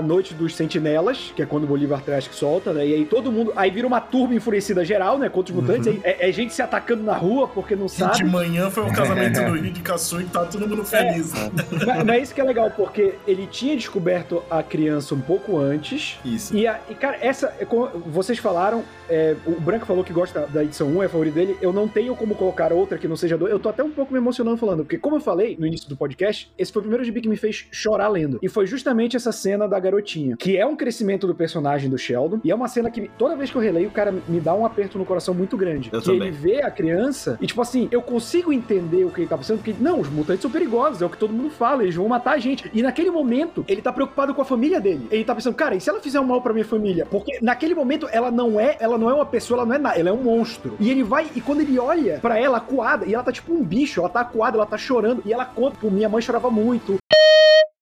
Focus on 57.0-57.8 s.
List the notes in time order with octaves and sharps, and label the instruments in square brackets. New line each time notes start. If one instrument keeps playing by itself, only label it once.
[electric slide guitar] D#5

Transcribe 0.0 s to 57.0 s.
a noite dos sentinelas, que é quando o Bolívar Trash que solta, né? E aí todo mundo. Aí vira uma turba enfurecida geral, né? Contra os mutantes. Uhum. É, é, gente se atacando na rua porque não sabe. De manhã foi o casamento do Rio de Caçu e tá todo mundo feliz. É, mas, mas isso que é legal, porque ele tinha descoberto a criança um pouco antes. Isso. E, a, e cara, essa. É como vocês falaram, é, o Branco falou que gosta da edição 1, é a favorita dele. Eu não tenho como colocar outra que não seja do. Eu tô até um pouco me emocionando falando, porque, como eu falei no início do podcast, esse foi o primeiro gibi que me fez chorar lendo. E foi justamente essa cena da garotinha, que é um crescimento do personagem do Sheldon. E é uma cena que, toda vez que eu releio, o cara me dá um aperto no coração muito grande. Eu que também. ele vê a criança e, tipo assim, eu consigo entender o que ele tá pensando, porque, não, os mutantes são perigosos, é o que todo mundo fala, eles vão matar a gente. E naquele momento, ele tá preocupado com a família dele. Ele tá pensando, cara, e se ela fizer um mal pra minha família? Porque naquele momento ela não é, ela não é uma pessoa, ela não é nada, ela é um monstro. E ele vai, e quando ele olha para ela acuada, e ela tá tipo um bicho, ela tá acuada, ela tá chorando, e ela conta, pô, minha mãe chorava muito,